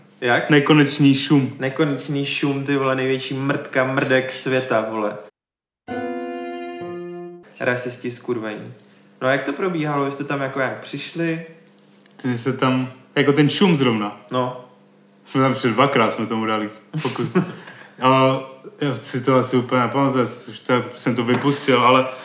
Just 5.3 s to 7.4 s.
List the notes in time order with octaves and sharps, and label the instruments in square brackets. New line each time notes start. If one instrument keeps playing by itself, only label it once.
[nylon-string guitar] B3 C4 F#5 [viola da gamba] F4
[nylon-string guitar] F3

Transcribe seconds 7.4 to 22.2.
Rasisti skurvení. No a jak to probíhalo? Vy jste tam jako jak přišli? Ty se tam, jako ten šum zrovna. No, Jsme tam přišli dvakrát, jsme tomu dali. Pokud. A já si to asi úplně nepamatuju, jsem to vypustil, ale